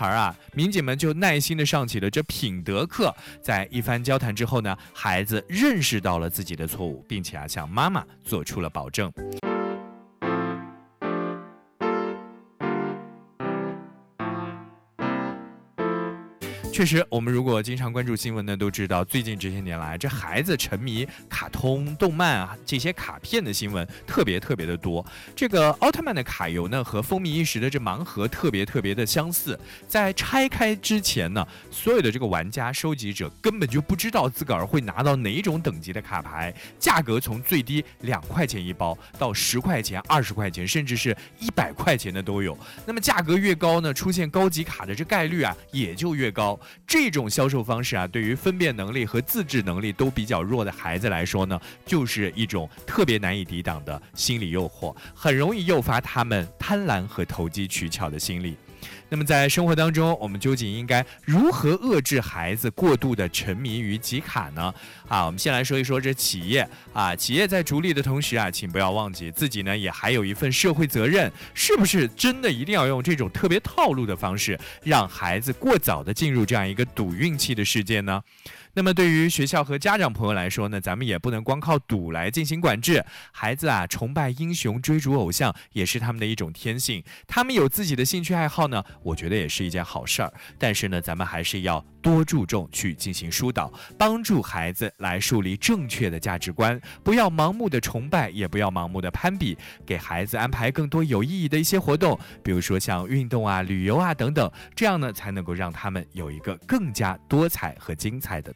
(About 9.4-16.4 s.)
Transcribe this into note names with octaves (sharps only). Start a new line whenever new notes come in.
G3 A#3 F4 A4
A2 F3 C4 F4 A4
F3 A3 D4 G4
G3 A#3 F4 A4
D3 G3 A#3 F4
C3 E3 G3
A2 F3 A3
C3 G3 A#3 E4
F3 A3 E4 A4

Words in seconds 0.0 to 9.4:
孩啊，民警们就耐心的上起了这品德课。在一番交谈之后呢，孩子认识到了自己的错误，并且啊向妈妈做出了保证。